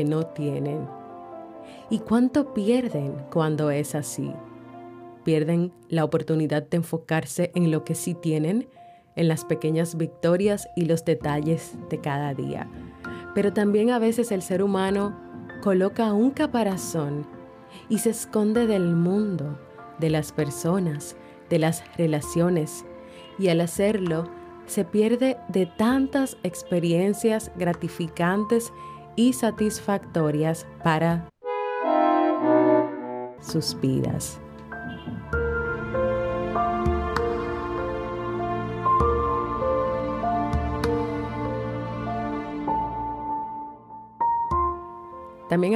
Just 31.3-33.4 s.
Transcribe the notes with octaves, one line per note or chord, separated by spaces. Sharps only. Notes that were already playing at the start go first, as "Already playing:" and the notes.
G#4 B4
C4 D#4 F4 E5
B2 B3 D4 D#4
B2